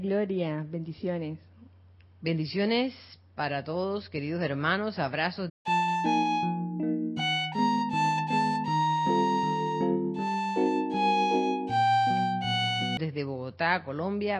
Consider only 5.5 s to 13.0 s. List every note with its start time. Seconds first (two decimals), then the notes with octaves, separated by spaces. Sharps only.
5.67 F3 A5
6.04 A#3 D#4 G#5
6.43 F3
6.80 A#3 D#4
7.17 D#3 F#5
7.55 G#3 B3 A#5
7.92 D#3 A5
8.30 G#3 B3 A5
8.67 D#3 A#5
9.06 G3 C4 F4 A4
9.43 D#3
9.80 G3 C4 F4 A4
10.18 G3 A5
10.56 C4 D#4 F#4 A#4
10.93 G3 G#5
11.31 C4 D#4 F#4 A#4
11.69 A#2 G5
12.07 F#3 B3
12.43 A#2 F#5
12.81 F#3 B3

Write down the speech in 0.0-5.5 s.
Gloria, bendiciones. Bendiciones para todos, queridos hermanos. Abrazos